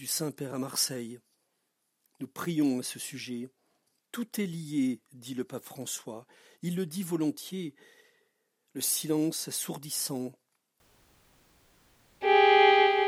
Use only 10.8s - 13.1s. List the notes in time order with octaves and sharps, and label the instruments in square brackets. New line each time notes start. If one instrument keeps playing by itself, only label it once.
[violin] G4 G#4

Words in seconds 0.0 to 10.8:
du Saint-Père à Marseille. Nous prions à ce sujet. Tout est lié, dit le pape François. Il le dit volontiers. Le silence assourdissant